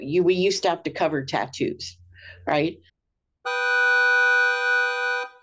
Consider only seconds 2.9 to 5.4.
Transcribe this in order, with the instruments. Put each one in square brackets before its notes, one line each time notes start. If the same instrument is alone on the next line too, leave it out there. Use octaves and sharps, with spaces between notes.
[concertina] B4 G5 D#6 F#6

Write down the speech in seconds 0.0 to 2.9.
you we used to have to cover tattoos. Right.